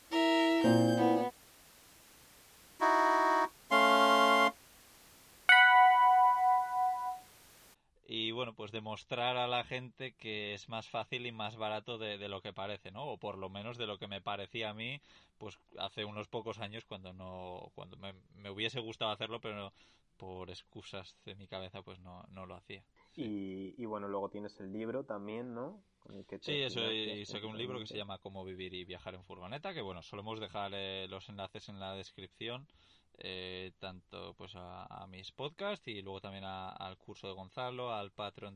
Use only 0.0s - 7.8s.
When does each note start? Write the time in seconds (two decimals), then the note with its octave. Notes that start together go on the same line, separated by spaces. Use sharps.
0.12 E4 A#4 E5
0.64 A#2 C4 G6
0.97 B3 E4
2.81 D#4 E4 F#4
3.71 A3 C#4 F5 C6
5.49 F#5 B5